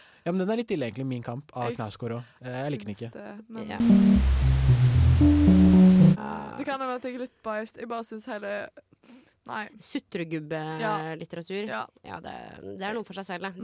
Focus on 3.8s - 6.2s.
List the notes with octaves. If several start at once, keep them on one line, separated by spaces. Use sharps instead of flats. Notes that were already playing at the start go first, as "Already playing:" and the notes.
Already playing: A#3
G3
C2
C3
B2
E2
D4
F#3
F#3
D#3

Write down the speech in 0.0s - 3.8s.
Ja, men den er litt ille, egentlig, Min kamp av Knausgård òg. Jeg liker den ikke. Det, men Ja.